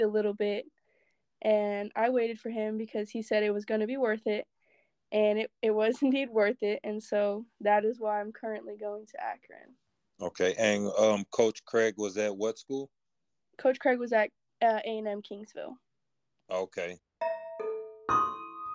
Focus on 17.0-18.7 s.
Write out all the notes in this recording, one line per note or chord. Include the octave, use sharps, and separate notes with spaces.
E5 A#5
A4
E4 C6 C#6 D#6